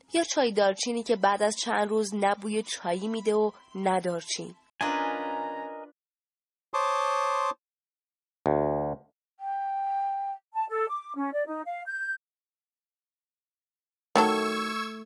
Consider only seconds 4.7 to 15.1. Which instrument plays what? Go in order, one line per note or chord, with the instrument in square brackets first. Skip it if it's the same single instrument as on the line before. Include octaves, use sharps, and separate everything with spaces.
[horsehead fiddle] C#4 A#5 [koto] D4 F4 B4 [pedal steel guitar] A#4 D#5 G#5
[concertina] C5 C#5 A5 C6 D6 D#6
[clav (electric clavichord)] D2
[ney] G5
[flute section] A5
A4
D6
C#4
D5
D#4
F5
G6
[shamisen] D#3 F#3 A4 [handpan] A3 [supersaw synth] C#6 E6 G#6